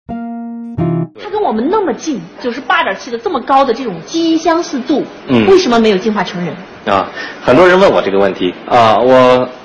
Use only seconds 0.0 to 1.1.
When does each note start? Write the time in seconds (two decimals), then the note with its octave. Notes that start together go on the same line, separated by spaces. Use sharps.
0.09 A#3 F5
0.77 C3 E3 D#4 F4